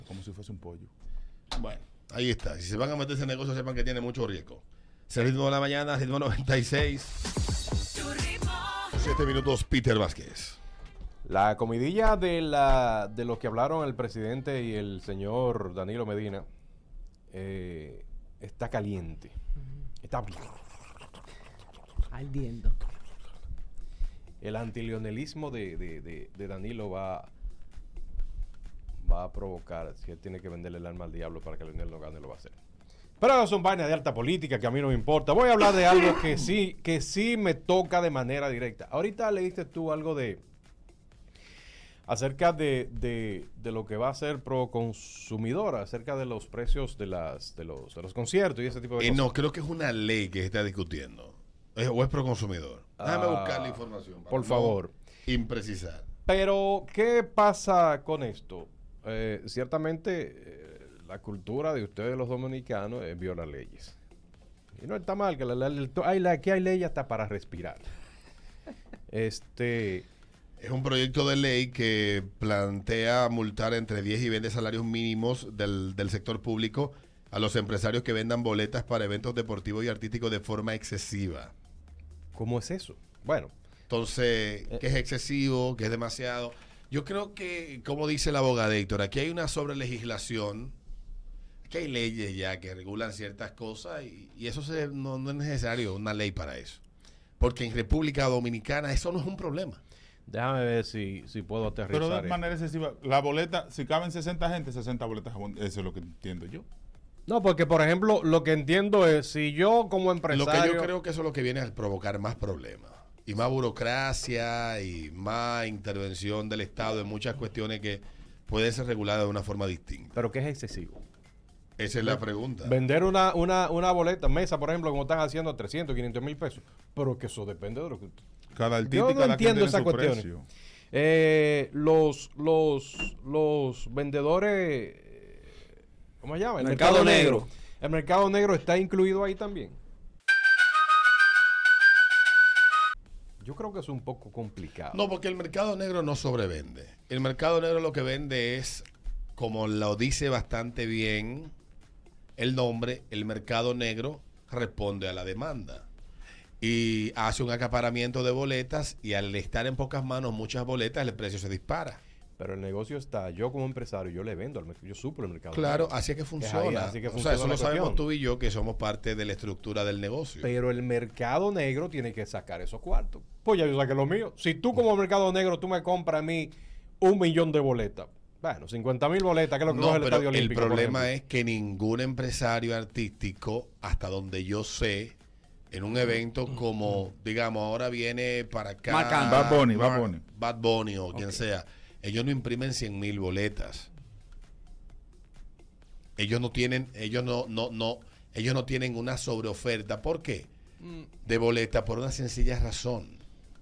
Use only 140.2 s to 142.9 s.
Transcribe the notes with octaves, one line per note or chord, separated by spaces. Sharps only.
G6
G6
F#6
D#6
D#6
F#6
G6
F#6
F#6
G6
F#6
F#6
F#6
F#6
D#6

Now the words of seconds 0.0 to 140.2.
Como si fuese un pollo. Bueno, ahí está. Si se van a meter ese negocio, sepan que tiene mucho riesgo. Es el ritmo de la mañana, ritmo 96. 7 minutos, Peter Vázquez. La comidilla de, la, de lo que hablaron el presidente y el señor Danilo Medina eh, está caliente. Está Ardiendo. el antilionelismo de, de, de- de Danilo va, va a provocar, si él tiene que venderle el alma al diablo para que Leonel no gane, lo va a hacer. Pero eso son vainas de alta política que a mí no me importa. Voy a hablar de algo que sí, que sí me toca de manera directa. Ahorita le diste tú algo de acerca de, de- de lo que va a ser pro consumidora, acerca de los precios de las de los, de los conciertos y ese tipo de Eh, cosas. no, creo que es una ley que se está discutiendo. Es- ¿O es pro consumidor? Déjame Ah, buscar la información. por no favor. Imprecisar. Pero, ¿qué pasa con esto? Eh, ciertamente, eh, la cultura de ustedes los dominicanos es violar leyes. Y no está mal, que la, la- la- hay, la- aquí hay ley hasta para respirar. Este, Es un proyecto de ley que plantea multar entre 10 y 20 salarios mínimos del, del sector público a los empresarios que vendan boletas para eventos deportivos y artísticos de forma excesiva. ¿cómo es eso? Bueno, Entonces, Eh. que es excesivo, que es demasiado. Yo creo que, como dice el abogado Héctor, aquí hay una sobrelegislación, aquí hay leyes ya que regulan ciertas cosas y, y eso se- no, no es necesario una ley para eso. Porque en República Dominicana eso no es un problema. Déjame ver si, si puedo aterrizar. Pero de esto. manera excesiva. La boleta, si caben 60 gente, 60 boletas. Eso es lo que entiendo yo. No, porque por ejemplo, lo que entiendo es, si yo como Lo empresario... que yo creo que eso es lo que viene a provocar más problemas. Y más burocracia y más intervención del Estado en muchas cuestiones que pueden ser reguladas de una forma distinta. Pero que es excesivo. Esa es la pregunta. Vender una, una, una boleta, mesa, por ejemplo, como están haciendo 300, 500 mil pesos. Pero que eso depende de lo que... Cada artista Yo y no cada entiendo esas cuestiones. Eh, los, los, los vendedores, ¿cómo se llama? El Mercado negro. El mercado negro está incluido ahí también.